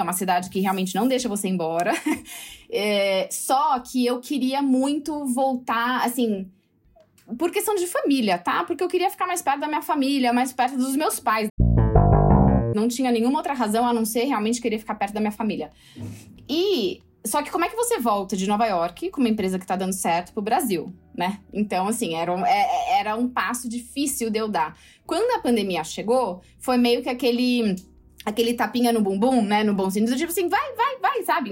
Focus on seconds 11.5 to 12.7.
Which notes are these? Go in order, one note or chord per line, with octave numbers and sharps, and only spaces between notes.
A#1
A2
G1
G1
C2
A#2